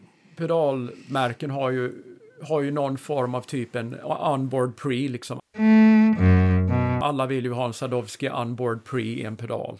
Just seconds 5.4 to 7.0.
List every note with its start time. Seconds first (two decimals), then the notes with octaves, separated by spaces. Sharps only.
5.57 A3
6.16 F#2
6.69 B2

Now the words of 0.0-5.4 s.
pedalmärken har ju, har ju någon form av typ en onboard pre liksom.